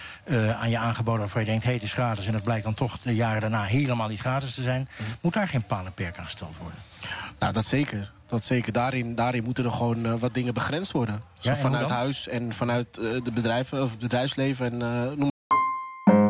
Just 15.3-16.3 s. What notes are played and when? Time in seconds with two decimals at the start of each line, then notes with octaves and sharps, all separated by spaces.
15.51 C6
16.07 G#2 C5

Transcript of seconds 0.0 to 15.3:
eh, aan je aangeboden waarvan je denkt... hé, het is gratis en het blijkt dan toch de jaren daarna helemaal niet gratis te zijn. Moet daar geen paal en perk aan gesteld worden? Nou, dat zeker. Dat zeker. Daarin, daarin moeten er gewoon eh, wat dingen begrensd worden. Zo Ja, vanuit huis en vanuit eh, de bedrijven, of het bedrijfsleven en eh, noem